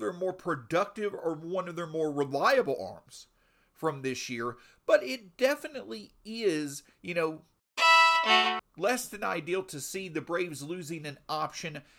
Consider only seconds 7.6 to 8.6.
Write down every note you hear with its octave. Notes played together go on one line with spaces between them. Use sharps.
E5 B5
A3 F#4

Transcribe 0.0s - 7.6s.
their more productive or one of their more reliable arms from this year, but it definitely is, you know,